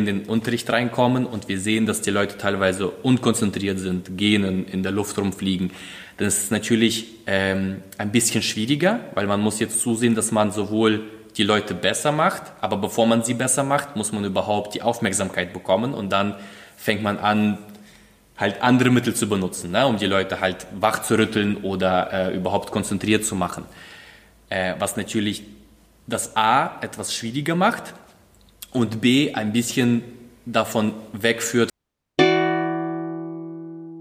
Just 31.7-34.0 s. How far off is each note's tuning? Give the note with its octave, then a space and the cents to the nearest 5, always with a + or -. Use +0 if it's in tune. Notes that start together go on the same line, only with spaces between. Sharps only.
E3 +0 F#4 +15 D5 +0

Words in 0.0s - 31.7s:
in den Unterricht reinkommen und wir sehen, dass die Leute teilweise unkonzentriert sind, gehen, in der Luft rumfliegen, dann ist es natürlich ähm, ein bisschen schwieriger, weil man muss jetzt zusehen, dass man sowohl die Leute besser macht, aber bevor man sie besser macht, muss man überhaupt die Aufmerksamkeit bekommen und dann fängt man an, halt andere Mittel zu benutzen, ne, um die Leute halt wach zu rütteln oder äh, überhaupt konzentriert zu machen. Äh, was natürlich das A etwas schwieriger macht, und B ein bisschen davon wegführt